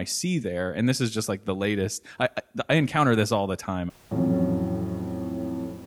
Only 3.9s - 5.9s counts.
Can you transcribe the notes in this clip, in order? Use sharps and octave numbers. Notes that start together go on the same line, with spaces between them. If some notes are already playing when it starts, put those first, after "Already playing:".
F2 A2 E3 F#3 C#4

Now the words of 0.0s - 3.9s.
see there and this is just like the latest. I i, I encounter this all the time.